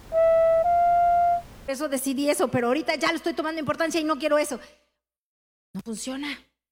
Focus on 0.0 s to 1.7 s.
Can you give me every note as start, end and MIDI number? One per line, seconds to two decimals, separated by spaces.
0.14 0.63 76
0.64 1.36 77